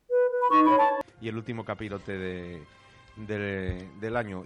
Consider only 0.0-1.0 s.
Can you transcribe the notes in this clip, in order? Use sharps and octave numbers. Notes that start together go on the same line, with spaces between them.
B4
B4
B5
D#4 C#6
C#5 B5
A5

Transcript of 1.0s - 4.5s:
y el último capirote de, del año.